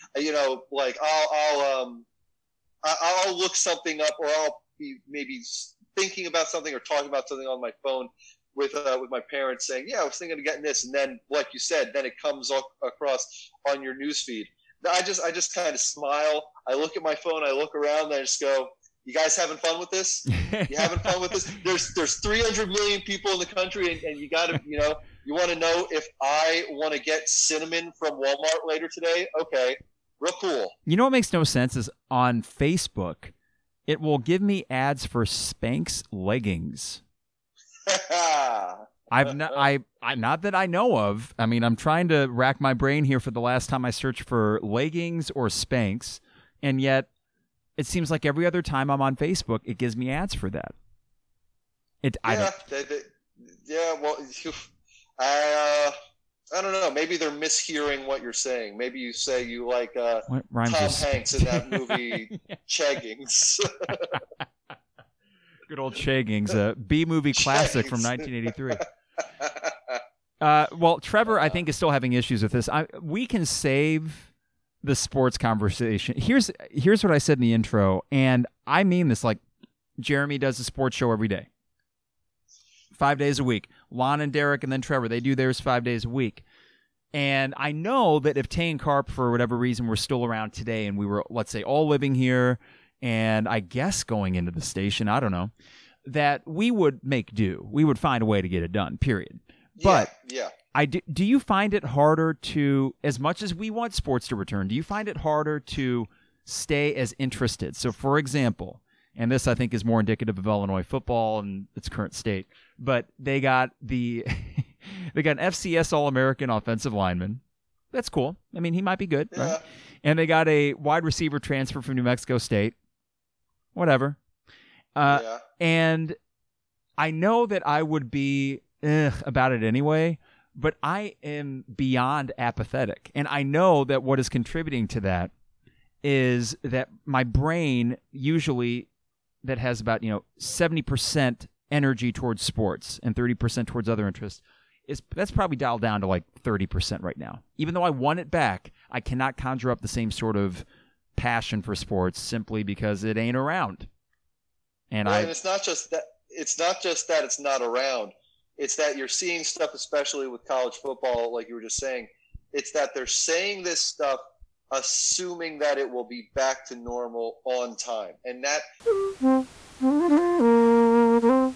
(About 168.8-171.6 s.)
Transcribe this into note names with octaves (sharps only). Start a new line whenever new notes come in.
A#4
G4
C4
C4
D4
F4
D4
F4
A#3
A#3
C4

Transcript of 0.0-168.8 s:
uh, you know, like I'll, I'll, um, I'll look something up, or I'll be maybe thinking about something or talking about something on my phone with uh, with my parents, saying, "Yeah, I was thinking of getting this," and then, like you said, then it comes across on your news feed. I just, I just kind of smile. I look at my phone. I look around. And I just go, "You guys having fun with this?" you having fun with this? There's there's 300 million people in the country, and, and you got to you know you want to know if I want to get cinnamon from Walmart later today. Okay, real cool. You know what makes no sense is on Facebook, it will give me ads for Spanx leggings. I've not, I, I, not that I know of. I mean, I'm trying to rack my brain here for the last time I searched for leggings or Spanx, and yet it seems like every other time I'm on Facebook, it gives me ads for that. It, I yeah, don't, they, they, yeah. Well, you, I uh, I don't know. Maybe they're mishearing what you're saying. Maybe you say you like uh, Tom Hanks in that movie Cheggings. Good old Shaggings, a B movie classic from 1983. Uh, well, Trevor, I think is still having issues with this. I, we can save the sports conversation. Here's here's what I said in the intro, and I mean this. Like Jeremy does a sports show every day, five days a week. Lon and Derek, and then Trevor, they do theirs five days a week. And I know that if Tay and Carp, for whatever reason, were still around today, and we were, let's say, all living here, and I guess going into the station, I don't know, that we would make do. We would find a way to get it done. Period. But yeah, yeah. I do, do you find it harder to, as much as we want sports to return, do you find it harder to stay as interested? So, for example, and this I think is more indicative of Illinois football and its current state, but they got the they got an FCS All American offensive lineman. That's cool. I mean, he might be good, Yeah. right? And they got a wide receiver transfer from New Mexico State. Whatever. Uh, yeah. and I know that I would be about it anyway, but I am beyond apathetic. And I know that what is contributing to that is that my brain usually that has about, you know, 70% energy towards sports and 30% towards other interests is that's probably dialed down to like 30% right now. Even though I want it back, I cannot conjure up the same sort of passion for sports simply because it ain't around. And Well, I and it's not just that. It's not just that it's not around. It's that you're seeing stuff, especially with college football, like you were just saying. It's that they're saying this stuff, assuming that it will be back to normal on time, and that.